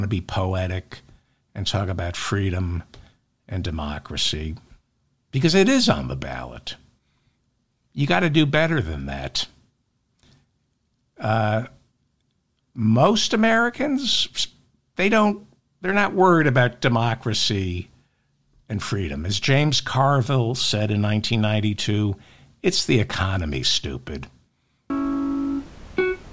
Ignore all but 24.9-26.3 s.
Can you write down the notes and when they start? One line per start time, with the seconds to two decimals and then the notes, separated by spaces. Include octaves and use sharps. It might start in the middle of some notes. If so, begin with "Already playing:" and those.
Already playing: C#4 E4
25.98 F#4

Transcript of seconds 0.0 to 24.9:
to be poetic and talk about freedom and democracy because it is on the ballot. You got to do better than that. Uh, most Americans, they don't, they're not worried about democracy and freedom. As James Carville said in 1992, it's the economy, stupid.